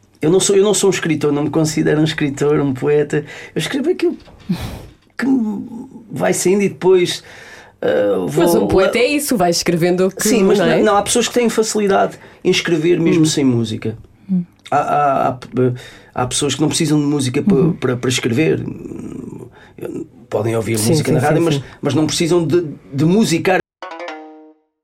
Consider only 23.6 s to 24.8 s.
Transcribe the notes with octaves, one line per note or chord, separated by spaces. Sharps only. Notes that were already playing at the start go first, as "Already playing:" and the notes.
F#3
E3
F3
D#3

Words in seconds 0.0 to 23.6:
eu não sou eu não sou um escritor, não me considero um escritor, um poeta. Eu escrevo aquilo que vai saindo e depois ah, vou, Mas um poeta é isso, vais escrevendo o que. Sim, mas não, é? não, há pessoas que têm facilidade em escrever mesmo sem música. Há, há, há, há pessoas que não precisam de música para, para, para escrever. Podem ouvir Sim, música sim, na rádio, sim, mas, mas não precisam de, de musicar